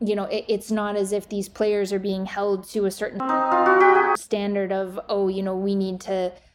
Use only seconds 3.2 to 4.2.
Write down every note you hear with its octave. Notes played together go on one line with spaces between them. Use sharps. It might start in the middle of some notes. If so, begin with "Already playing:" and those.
Already playing: C4
D#4
F4
F#4
G4
G#4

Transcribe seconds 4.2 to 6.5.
standard of, oh, you know, we need to,